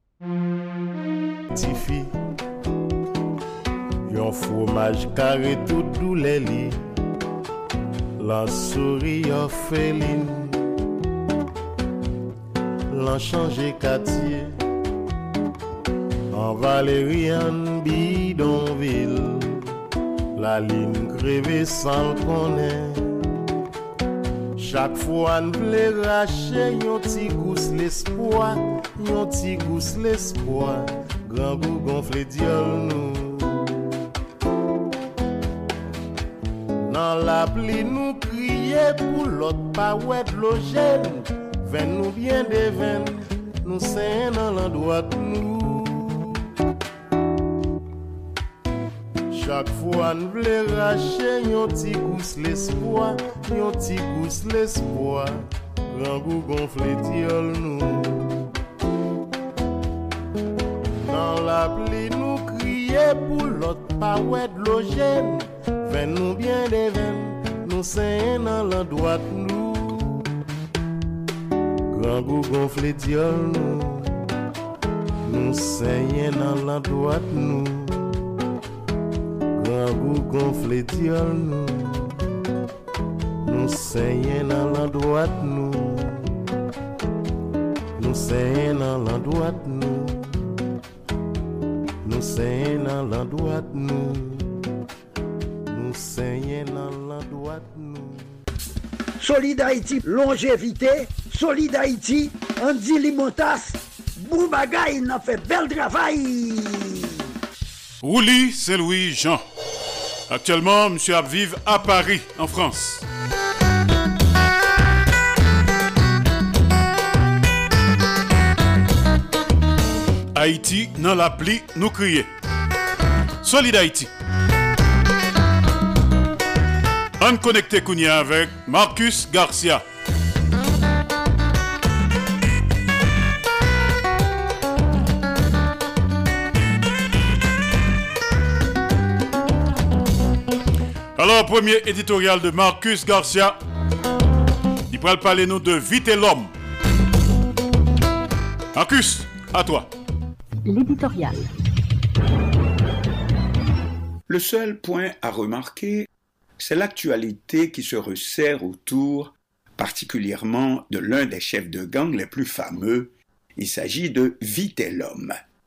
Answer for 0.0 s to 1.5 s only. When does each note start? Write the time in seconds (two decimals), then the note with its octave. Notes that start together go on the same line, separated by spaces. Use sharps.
0.19 F3
0.91 D#4